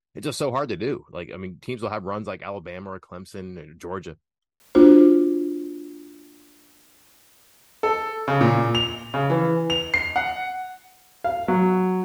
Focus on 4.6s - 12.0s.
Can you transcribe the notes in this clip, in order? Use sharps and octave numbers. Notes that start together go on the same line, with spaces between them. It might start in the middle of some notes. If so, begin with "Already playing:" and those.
A#3 D4 F4 F#4 C5
A4
C#3
A#2
F7
C#3
E3
F7
C7
F#5
F5
F#3